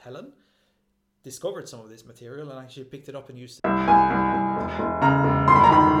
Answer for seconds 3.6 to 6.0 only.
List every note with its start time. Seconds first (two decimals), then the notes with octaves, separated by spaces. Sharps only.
3.64 C2 E5
3.88 C2 G#5
4.10 C2
4.33 C2
4.57 E1
4.79 E1
5.01 C#3 A#5
5.24 E1
5.48 G1 C6
5.56 B5
5.64 A#5
5.70 D#3 B5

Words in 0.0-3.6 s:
Helen, discovered some of this material and actually picked it up and used